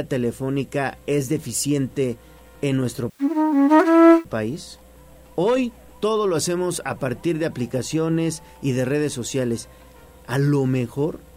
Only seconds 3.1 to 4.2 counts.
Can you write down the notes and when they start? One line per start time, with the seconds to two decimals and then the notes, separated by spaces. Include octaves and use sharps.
3.20 C#4
3.29 E4
3.34 D#4
3.52 C#4
3.69 D#4
3.80 F#4
3.85 E4